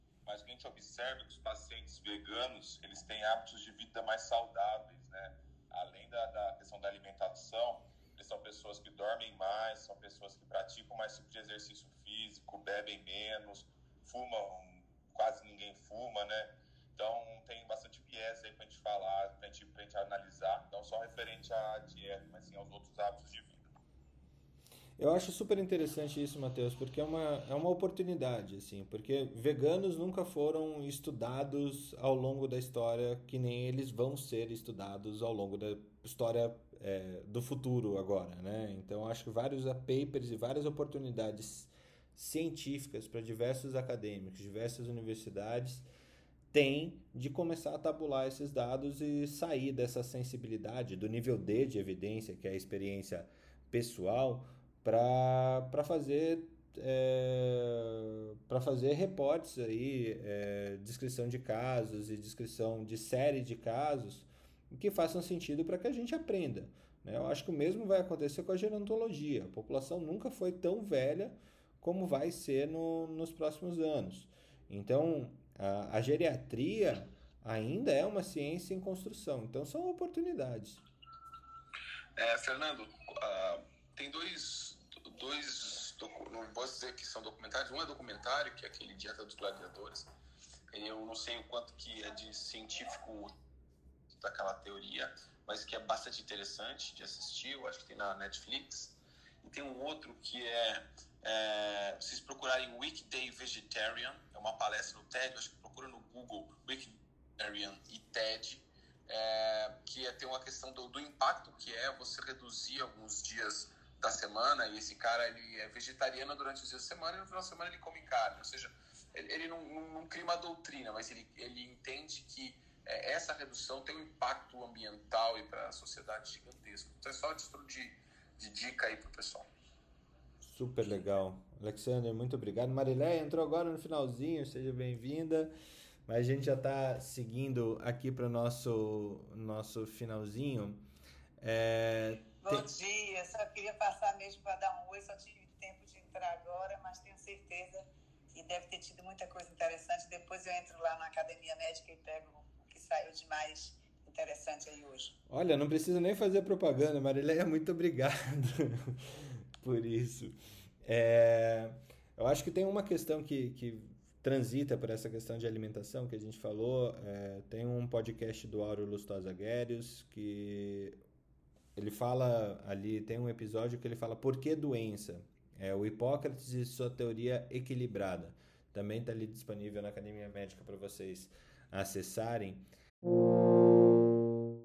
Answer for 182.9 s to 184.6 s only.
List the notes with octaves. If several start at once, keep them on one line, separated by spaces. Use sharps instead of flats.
A#2 F3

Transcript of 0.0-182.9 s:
mas a gente observa é que os pacientes veganos, eles têm hábitos de vida mais saudáveis, né? Além da, da questão da alimentação, eles são pessoas que dormem mais, são pessoas que praticam mais tipo de exercício físico, bebem menos, fumam quase ninguém fuma, né? Então tem bastante viés aí pra gente falar, pra gente, gente analisar, não só referente à dieta, mas sim aos outros hábitos de vida. Eu acho super interessante isso, Matheus, porque é uma, é uma oportunidade, assim, porque veganos nunca foram estudados ao longo da história que nem eles vão ser estudados ao longo da história é, do futuro agora, né? Então acho que vários papers e várias oportunidades científicas para diversos acadêmicos, diversas universidades, tem de começar a tabular esses dados e sair dessa sensibilidade, do nível D de evidência, que é a experiência pessoal, para fazer é, para fazer reportes aí, é, descrição de casos e descrição de série de casos que façam sentido para que a gente aprenda. Né? Eu acho que o mesmo vai acontecer com a gerontologia. A população nunca foi tão velha como vai ser no, nos próximos anos. Então, a, a geriatria ainda é uma ciência em construção, então são oportunidades. É, Fernando, uh, tem dois, dois, não posso dizer que são documentários, um é documentário, que é aquele Dieta dos Gladiadores, eu não sei o quanto que é de científico daquela teoria, mas que é bastante interessante de assistir, eu acho que tem na Netflix, e tem um outro que é é, vocês procurarem Weekday Vegetarian, é uma palestra no TED, acho que procura no Google Marian e Ted, é, que é ter uma questão do, do impacto que é você reduzir alguns dias da semana e esse cara ele é vegetariano durante os dias da semana e no final da semana ele come carne, ou seja, ele, ele não, não, não, cria uma doutrina, mas ele, ele entende que é, essa redução tem um impacto ambiental e para a sociedade gigantesco. Então é só título de, de dica aí para o pessoal. Super legal. Alexander, muito obrigado. Marileia entrou agora no finalzinho, seja bem-vinda. Mas a gente já está seguindo aqui para o nosso, nosso finalzinho. É, Bom tem... dia, só queria passar mesmo para dar um oi, só tive tempo de entrar agora, mas tenho certeza que deve ter tido muita coisa interessante. Depois eu entro lá na Academia Médica e pego o que saiu de mais interessante aí hoje. Olha, não precisa nem fazer propaganda, Marileia, muito obrigado por isso. É, eu acho que tem uma questão que, que transita por essa questão de alimentação que a gente falou. É, tem um podcast do Auro Lustosa Guérios que ele fala ali, tem um episódio que ele fala por que doença? É o Hipócrates e sua teoria equilibrada. Também está ali disponível na Academia Médica para vocês acessarem.